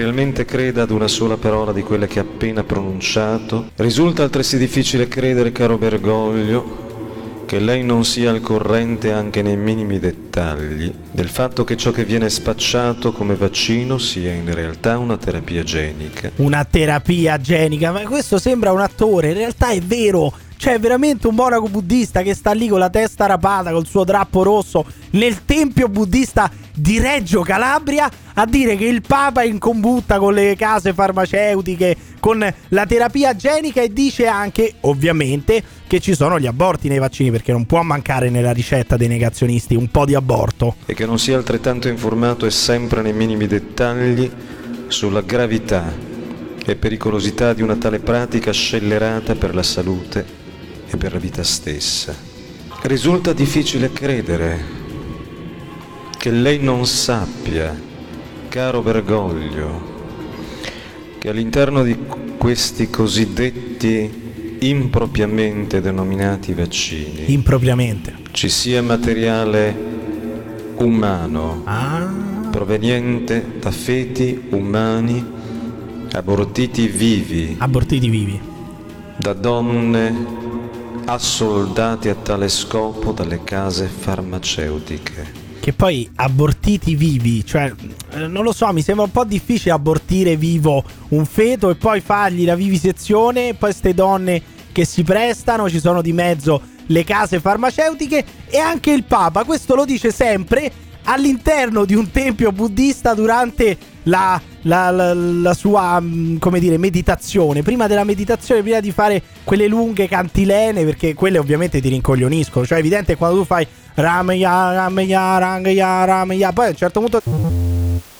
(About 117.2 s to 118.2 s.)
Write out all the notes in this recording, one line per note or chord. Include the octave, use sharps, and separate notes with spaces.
A#2
D#3
G#2
E3
F2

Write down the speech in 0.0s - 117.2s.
realmente creda ad una sola parola di quelle che ha appena pronunciato. Risulta altresì difficile credere, caro Bergoglio, che lei non sia al corrente anche nei minimi dettagli del fatto che ciò che viene spacciato come vaccino sia in realtà una terapia genica. Una terapia genica, ma questo sembra un attore, in realtà è vero. C'è veramente un monaco buddista che sta lì con la testa rapata, col suo drappo rosso, nel tempio buddista di Reggio Calabria a dire che il Papa è in combutta con le case farmaceutiche, con la terapia genica e dice anche, ovviamente, che ci sono gli aborti nei vaccini perché non può mancare nella ricetta dei negazionisti un po' di aborto. E che non sia altrettanto informato e sempre nei minimi dettagli sulla gravità e pericolosità di una tale pratica scellerata per la salute e per la vita stessa. Risulta difficile credere che lei non sappia, caro Bergoglio, che all'interno di questi cosiddetti impropriamente denominati vaccini Impropriamente. ci sia materiale umano proveniente da feti umani abortiti vivi, Abortiti vivi. da donne assoldate a tale scopo dalle case farmaceutiche. Che poi abortiti vivi, cioè eh, non lo so, mi sembra un po' difficile abortire vivo un feto e poi fargli la vivisezione, poi queste donne che si prestano, ci sono di mezzo le case farmaceutiche e anche il Papa, questo lo dice sempre all'interno di un tempio buddista durante la, la- la- la sua, mm, come dire, meditazione. Prima della meditazione, prima di fare quelle lunghe cantilene, perché quelle ovviamente ti rincoglioniscono. Cioè, è evidente quando tu fai Ramaya, Ramaya, Rangaya, Ramaya, poi a un certo punto